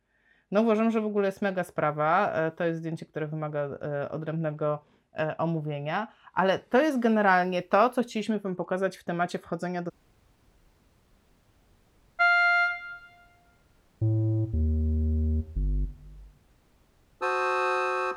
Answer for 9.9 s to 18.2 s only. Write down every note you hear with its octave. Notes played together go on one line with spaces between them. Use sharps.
F5
A2
D#2
G1
F#4 C5 A5 D#6 E6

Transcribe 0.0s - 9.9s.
No uważam, że w ogóle jest mega sprawa. E, To jest zdjęcie, które wymaga e, odrębnego e, omówienia, ale to jest generalnie to, co chcieliśmy Wam pokazać w temacie wchodzenia do